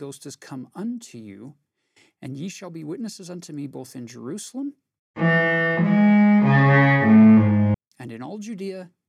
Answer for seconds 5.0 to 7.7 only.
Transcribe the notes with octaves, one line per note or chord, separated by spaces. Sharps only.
E3
G#3
C#3
A2
G#2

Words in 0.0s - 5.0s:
Ghost is come unto you, and ye shall be witnesses unto me both in Jerusalem